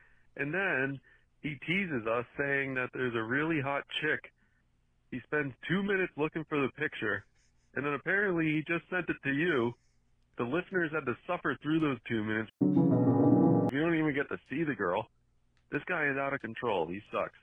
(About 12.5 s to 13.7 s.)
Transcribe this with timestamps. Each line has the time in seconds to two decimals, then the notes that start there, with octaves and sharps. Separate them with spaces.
12.61 D3 F#3
12.76 C#3 E3
12.91 B2
13.06 A#2 C#3
13.21 B2 D3
13.32 F#3
13.42 C#3 E3